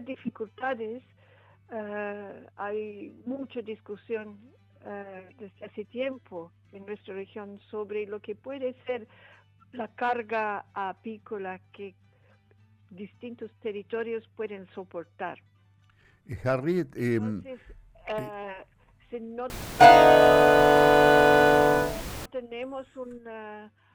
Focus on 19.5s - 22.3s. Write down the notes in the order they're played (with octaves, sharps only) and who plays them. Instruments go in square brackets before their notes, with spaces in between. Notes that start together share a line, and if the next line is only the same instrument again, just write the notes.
[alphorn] D3 [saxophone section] B3 B4 [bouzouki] D#4 E4 [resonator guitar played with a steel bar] F5 F#5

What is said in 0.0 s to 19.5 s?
dificultades. hay mucha discusión eh, desde hace tiempo en nuestra región sobre lo que puede ser la carga apícola que distintos territorios pueden soportar. Eh, Harriet, em, Entonces, eh, si no